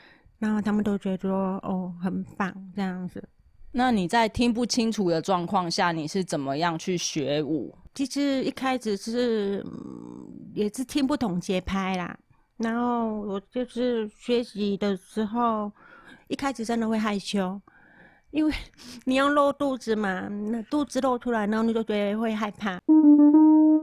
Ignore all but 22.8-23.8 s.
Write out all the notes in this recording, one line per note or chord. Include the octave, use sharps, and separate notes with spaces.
D#4
D4
D4
D#4